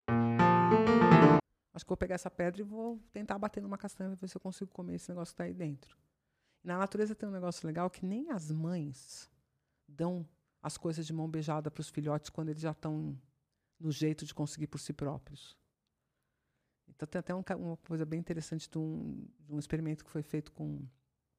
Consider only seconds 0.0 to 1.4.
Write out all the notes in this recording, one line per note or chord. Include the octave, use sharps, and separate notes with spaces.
A#2
F3
A3
A#3
F3
E3
D3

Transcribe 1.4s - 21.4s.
Acho que vou pegar essa pedra e vou tentar bater numa castanha pra ver se eu consigo comer esse negócio que tá aí dentro. Na natureza tem um negócio legal que nem as mães dão as coisas de mão beijada para os filhotes quando eles já estão no jeito de conseguir por si próprios. Então tem até um uma coisa bem interessante de um, de um experimento que foi feito com.